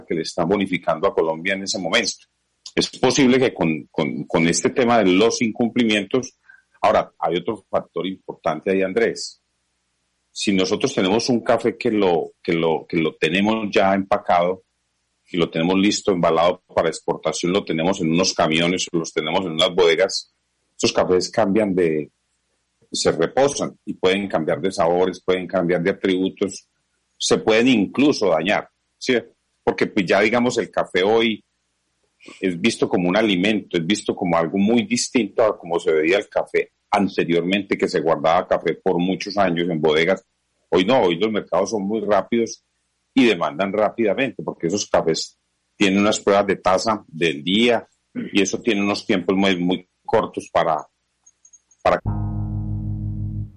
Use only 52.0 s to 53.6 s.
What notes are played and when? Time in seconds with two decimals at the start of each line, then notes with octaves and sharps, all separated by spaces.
52.06 G1 G#2